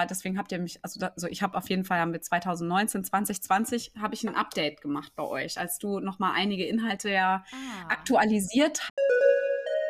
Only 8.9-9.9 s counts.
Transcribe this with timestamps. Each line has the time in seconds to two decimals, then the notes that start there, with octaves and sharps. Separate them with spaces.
8.98 C#5
9.09 B4
9.21 C#5
9.66 D#5